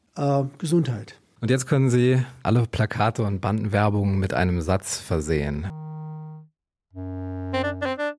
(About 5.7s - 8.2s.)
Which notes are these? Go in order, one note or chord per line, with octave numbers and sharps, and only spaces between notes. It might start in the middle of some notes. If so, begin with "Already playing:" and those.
Already playing: D#3
F#2
C4
D4
D4
C4
D4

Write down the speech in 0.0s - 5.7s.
Äh, Gesundheit. Und jetzt können Sie alle Plakate und Bandenwerbungen mit einem Satz versehen.